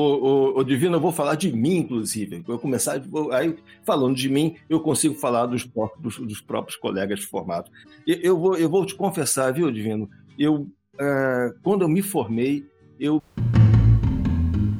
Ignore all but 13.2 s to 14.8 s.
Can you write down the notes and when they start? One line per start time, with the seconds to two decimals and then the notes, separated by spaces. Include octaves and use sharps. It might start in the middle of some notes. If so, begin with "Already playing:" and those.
13.37 A#2
13.54 D1 A2
13.73 A1
14.03 D1 G3
14.25 E2
14.54 G#2 D#4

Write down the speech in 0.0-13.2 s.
o, o, Divino, eu vou falar de mim, inclusive. Eu começar, aí falando de mim, eu consigo falar dos, dos, próprios colegas formados. Eu, eu, vou, eu vou te confessar, viu, Divino? Eu é, quando eu me formei, eu